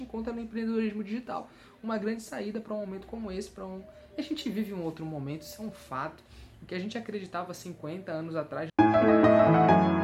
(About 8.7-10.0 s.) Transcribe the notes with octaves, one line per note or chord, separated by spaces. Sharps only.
A2 G#5
E5
A3
D#5
A2 D#5
E5
E3
F#5
F#2 G#5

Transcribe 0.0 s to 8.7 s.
encontra no empreendedorismo digital uma grande saída para um momento como esse. Para um... A gente vive um outro momento, isso é um fato. O que a gente acreditava 50 anos atrás